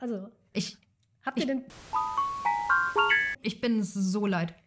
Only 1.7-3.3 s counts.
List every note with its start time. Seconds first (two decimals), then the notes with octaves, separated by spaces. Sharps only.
1.93 A5 B5 D#6
2.17 C#6
2.45 G#5 A#5 B6
2.69 C6 C#6 F6 G6
2.96 G#4 A5 A#5 C#6 F6 F7
3.09 G#6 A6 B6 C#7 E7 F#7